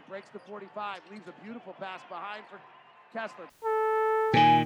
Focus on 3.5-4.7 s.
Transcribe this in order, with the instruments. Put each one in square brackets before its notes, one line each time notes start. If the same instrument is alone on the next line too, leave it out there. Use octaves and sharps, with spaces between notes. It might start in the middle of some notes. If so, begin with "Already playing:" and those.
[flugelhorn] A4
[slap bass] A#2 D#3 [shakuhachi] G#5